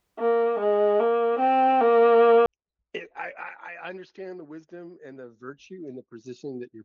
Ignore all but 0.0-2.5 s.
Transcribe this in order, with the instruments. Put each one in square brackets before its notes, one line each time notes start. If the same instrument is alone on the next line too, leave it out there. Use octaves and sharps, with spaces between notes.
[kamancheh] A#3
G#3
A#3
C4
A#3